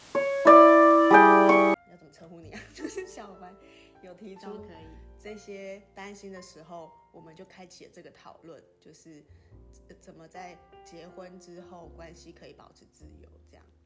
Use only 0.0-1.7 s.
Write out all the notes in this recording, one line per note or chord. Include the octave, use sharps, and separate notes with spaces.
C#5
E4 D5
G3 G#4 G5
C#6